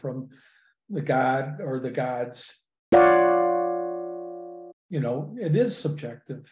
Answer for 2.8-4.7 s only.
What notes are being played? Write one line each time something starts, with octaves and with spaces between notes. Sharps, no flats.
F4 C#5 D5 F5 F#5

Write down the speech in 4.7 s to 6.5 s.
You know it is subjective.